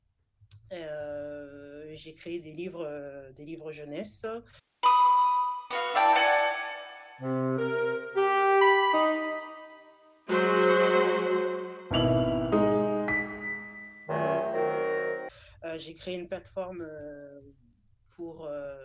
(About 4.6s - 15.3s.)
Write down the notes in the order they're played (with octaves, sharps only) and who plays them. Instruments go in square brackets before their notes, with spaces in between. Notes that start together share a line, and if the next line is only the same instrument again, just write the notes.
[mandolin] B5 D#6
B3 F#4 F5
E4 D5 G5 A5
D5 F#5 G#5 A5
[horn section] C3
A#4
G4
B5
D#4
[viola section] F#3 G#3 F#4 C5
[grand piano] G#1 B2 E4 F7 F#7
G#3 D#4
B6
[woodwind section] C#2 F#2 A#2 D#3 F#3 A3
D#3 F#3 C4 F#4 A#4